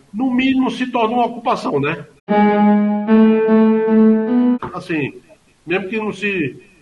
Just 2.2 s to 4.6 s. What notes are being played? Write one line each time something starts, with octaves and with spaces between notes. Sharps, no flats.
G#3
A3
A3
A3
B3